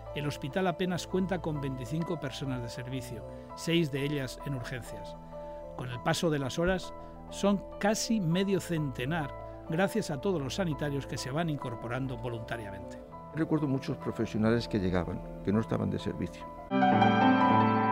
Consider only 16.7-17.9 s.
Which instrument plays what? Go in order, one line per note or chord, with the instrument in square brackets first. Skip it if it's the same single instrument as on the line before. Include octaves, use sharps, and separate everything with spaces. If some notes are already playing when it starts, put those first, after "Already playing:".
Already playing: [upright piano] C3 G3 G5
F#5
A2
G5
C4 A5
B5
A2
A5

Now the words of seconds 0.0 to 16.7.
el hospital apenas cuenta con 25 personas de servicio, seis de ellas en urgencias. Con el paso de las horas, son casi medio centenar, gracias a todos los sanitarios que se van incorporando voluntariamente. Recuerdo muchos profesionales que llegaban, que no estaban de servicio.